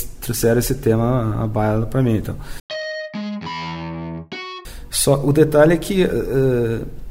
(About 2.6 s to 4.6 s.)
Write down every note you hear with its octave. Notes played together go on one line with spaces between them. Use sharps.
D#5
G#3
E2 B5
F#4